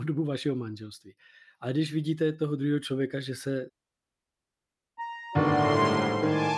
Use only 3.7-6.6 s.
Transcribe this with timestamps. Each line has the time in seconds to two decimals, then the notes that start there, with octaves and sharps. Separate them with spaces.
4.99 A#5
5.35 G1 A2 D#3 F#4 D5 C6
5.76 G#2 G3
6.22 D#3 G#5 A5 D6